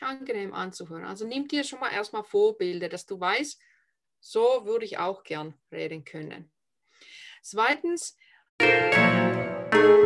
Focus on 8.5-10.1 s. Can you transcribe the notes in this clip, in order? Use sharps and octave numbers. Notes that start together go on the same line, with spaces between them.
F4 F#4 A4 A#4 C5
A#2 F3 F#3 E4 C#5
E2
A3 D#4 G#4